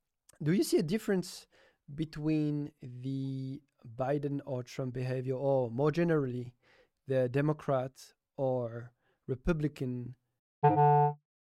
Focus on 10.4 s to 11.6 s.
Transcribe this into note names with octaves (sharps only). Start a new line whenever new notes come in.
D3
G#2
D3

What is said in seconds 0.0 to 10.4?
Do you see a difference between the Biden or Trump behavior, or more generally, the Democrat or Republican